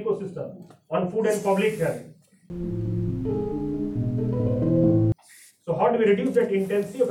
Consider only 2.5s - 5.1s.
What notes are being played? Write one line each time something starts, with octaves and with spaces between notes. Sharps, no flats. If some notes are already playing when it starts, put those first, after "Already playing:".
Already playing: F3
A2
F3
C3
A4
G#3 G#4
D3
G#3
B2
G#3 A4
B4
B2
C5
E3 C5
A2